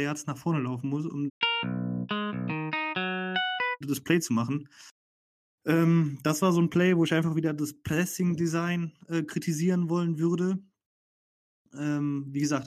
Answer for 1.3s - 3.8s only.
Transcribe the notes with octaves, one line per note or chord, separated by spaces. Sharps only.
A#4
B1
G#3
B1
D#3
D#4
F#3
F#5
B4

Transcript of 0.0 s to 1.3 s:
Yards nach vorne laufen muss, um